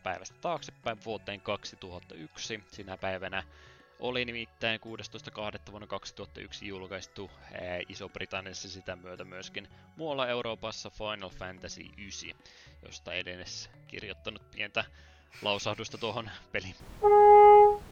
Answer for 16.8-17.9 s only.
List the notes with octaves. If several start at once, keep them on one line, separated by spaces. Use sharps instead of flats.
G#4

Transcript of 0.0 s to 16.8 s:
päivästä taaksepäin vuoteen 2001. Sinä päivänä oli nimittäin 16.2. vuonna 2001 julkaistu Iso-Britanniassa sitä myötä myöskin muualla Euroopassa Final Fantasy 9, josta edes kirjoittanut pientä lausahdusta tuohon pelin